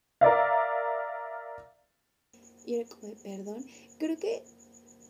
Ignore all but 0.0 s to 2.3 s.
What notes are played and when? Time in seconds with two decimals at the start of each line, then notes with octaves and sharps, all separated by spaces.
0.21 A#4 D5 E5 F5